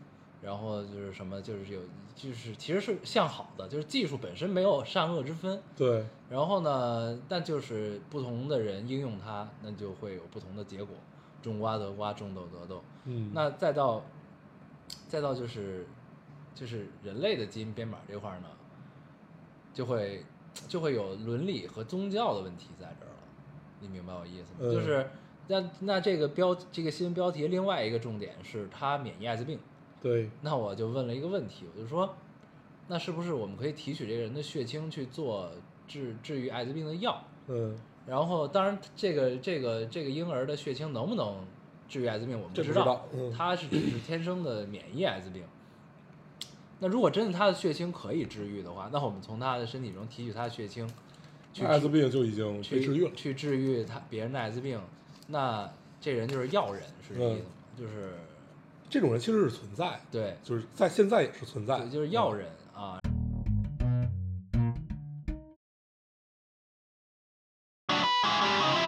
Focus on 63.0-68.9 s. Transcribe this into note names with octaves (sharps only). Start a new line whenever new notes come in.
D#1
G#1
D3
B2
F#2
A#2
D#3
D3
D#4
F#3 D4
B4
E3 G#3
G3 G#3
C#3 D#4
F3 E4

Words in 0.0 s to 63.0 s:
然后就是什么，就是有就是其实是向好的，就是技术本身没有善恶之分。对，然后呢，但就是不同的人应用它，那就会有不同的结果。种瓜得瓜，种豆得豆。嗯那再到再到就是就是人类的基因编码这块呢，就会就会有伦理和宗教的问题在这儿了，你明白我意思吗？嗯就是那那这个标这个新闻标题另外一个重点是他免疫艾滋病，对，那我就问了一个问题，我就说，那是不是我们可以提取这个人的血清去做治治愈艾滋病的药？嗯然后，当然，这个这个这个婴儿的血清能不能治愈艾滋病，我们不知道知道嗯，他是只是天生的免疫艾滋病。那如果真的他的血清可以治愈的话，那我们从他的身体中提取他的血清，去艾滋病就已经去治愈了，去治愈他别人的艾滋病，那这人就是药人，是这意思吗？就是这种人其实是存在，对，就是在现在也是存在，对，就是药人啊。